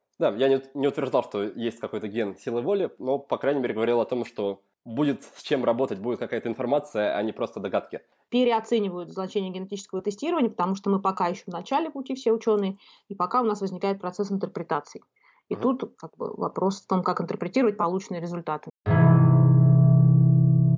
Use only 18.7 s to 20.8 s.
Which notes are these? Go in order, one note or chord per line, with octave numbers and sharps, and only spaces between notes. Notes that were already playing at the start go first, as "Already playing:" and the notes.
G#2 C3 E3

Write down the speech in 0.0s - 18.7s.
Да, я не, не утверждал, что есть какой-то ген силы воли, но, по крайней мере, говорил о том, что будет с чем работать, будет какая-то информация, а не просто догадки. Переоценивают значение генетического тестирования, потому что мы пока еще в начале пути, все ученые, и пока у нас возникает процесс интерпретации. И тут как бы, вопрос в том, как интерпретировать полученные результаты.